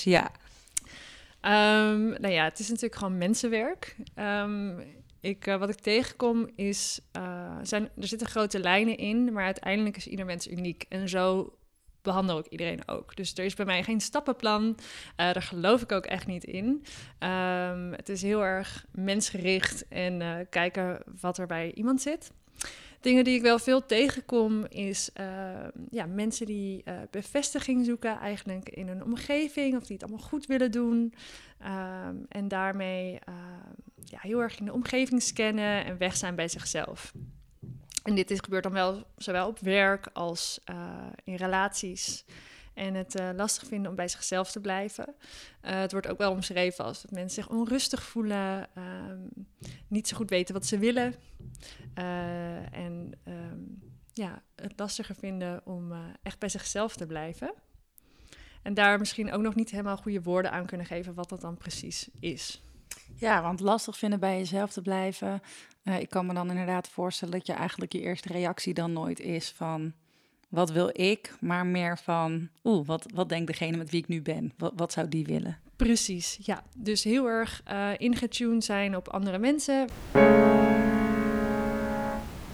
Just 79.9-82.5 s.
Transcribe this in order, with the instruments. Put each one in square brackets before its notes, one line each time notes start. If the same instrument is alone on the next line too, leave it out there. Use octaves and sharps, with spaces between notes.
[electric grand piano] C#3 G#3 A3 C#5 C#7